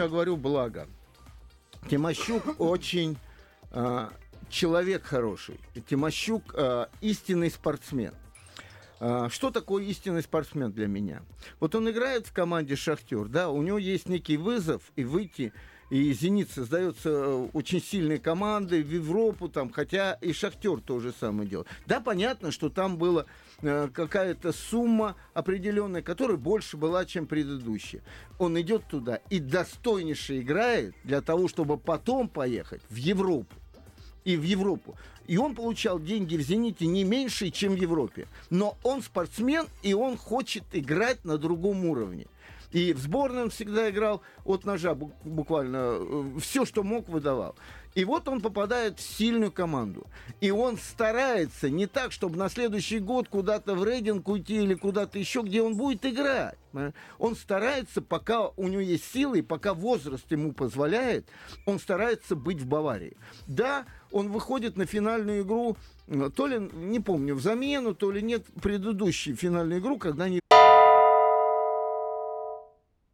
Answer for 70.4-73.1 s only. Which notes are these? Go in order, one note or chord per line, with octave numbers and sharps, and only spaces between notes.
A4 D#5 F5 F#5 B5 D#6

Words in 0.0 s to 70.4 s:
я говорю благо. Тимощук очень а, человек хороший. Тимощук а, истинный спортсмен. А, Что такое истинный спортсмен для меня? Вот он играет в команде Шахтер, да, у него есть некий вызов и выйти, и Зенит создается э, очень сильной командой в Европу, там, хотя и Шахтер то же самое делал. Да, понятно, что там была э, какая-то сумма определенная, которая больше была, чем предыдущая. Он идет туда и достойнейше играет для того, чтобы потом поехать в Европу и в Европу. И он получал деньги в «Зените» не меньше, чем в Европе. Но он спортсмен, и он хочет играть на другом уровне. И в сборной он всегда играл от ножа, бу- буквально все, что мог, выдавал. И вот он попадает в сильную команду. И он старается не так, чтобы на следующий год куда-то в рейдинг уйти или куда-то еще, где он будет играть. Он старается, пока у него есть силы, пока возраст ему позволяет, он старается быть в Баварии. Да, он выходит на финальную игру, э, то ли, не помню, в замену, то ли нет, предыдущую финальную игру, когда они